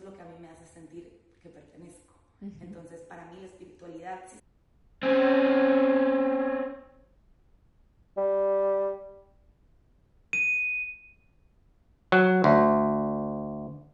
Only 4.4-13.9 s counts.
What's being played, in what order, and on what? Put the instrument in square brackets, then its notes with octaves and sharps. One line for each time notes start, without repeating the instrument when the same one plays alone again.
[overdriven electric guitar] C4 C#4
[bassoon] G3
[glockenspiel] D#7
[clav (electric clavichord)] F#3
D2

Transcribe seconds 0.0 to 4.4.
lo que a mí me hace sentir que pertenezco. Entonces, para mí la espiritualidad sí